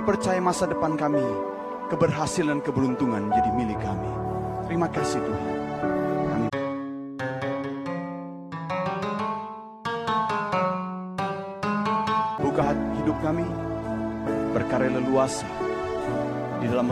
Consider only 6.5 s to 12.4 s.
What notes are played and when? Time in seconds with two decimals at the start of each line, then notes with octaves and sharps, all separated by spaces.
6.53 C#3
7.19 C3
7.42 C#3
7.64 C#3
7.86 F3
8.52 E3
8.70 F#3
8.86 G3
9.02 G#3
9.19 A3
9.85 A#3
10.07 A3
10.29 G#3
10.52 F#3
11.18 G3
11.63 G#3
11.85 A3
12.07 A3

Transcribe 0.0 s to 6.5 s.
percaya masa depan kami, keberhasilan keberuntungan jadi milik kami. Terima kasih Tuhan. Kami